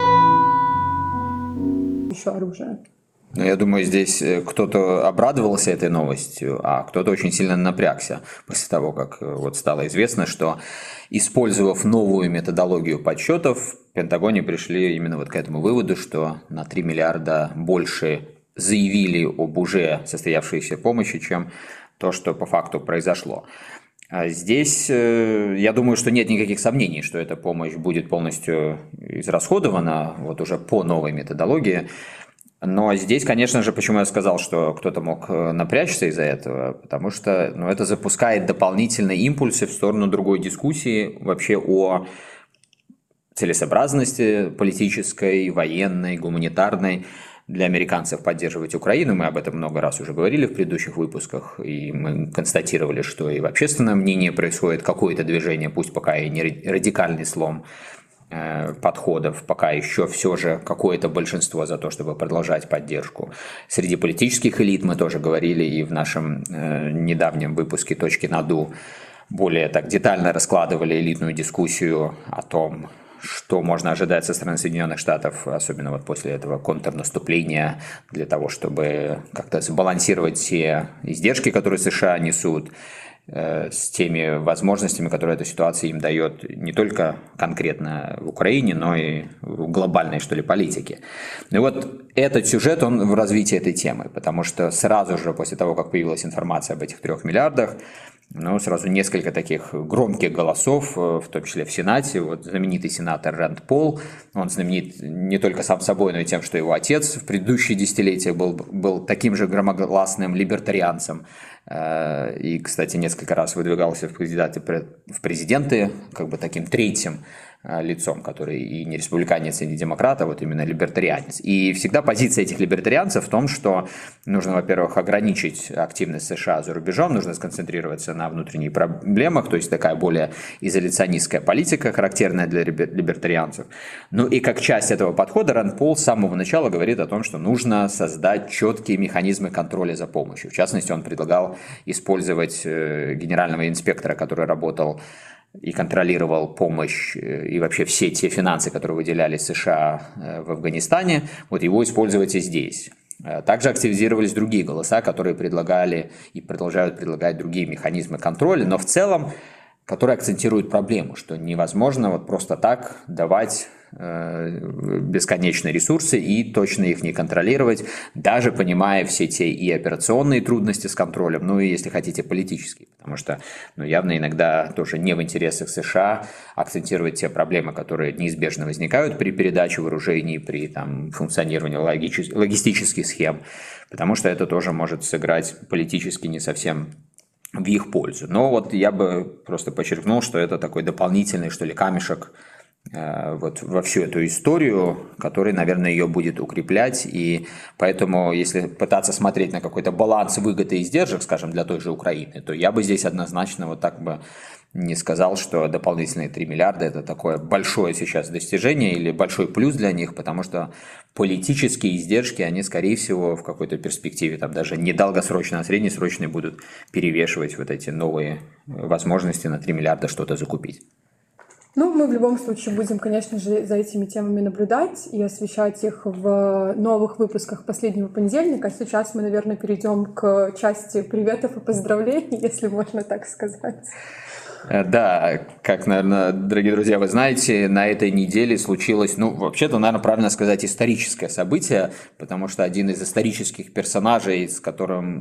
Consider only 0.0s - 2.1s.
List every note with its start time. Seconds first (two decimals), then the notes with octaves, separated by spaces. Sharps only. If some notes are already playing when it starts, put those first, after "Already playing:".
Already playing: A1 E3 B4
0.27 C3
0.70 F#1
1.12 B3
1.55 F#2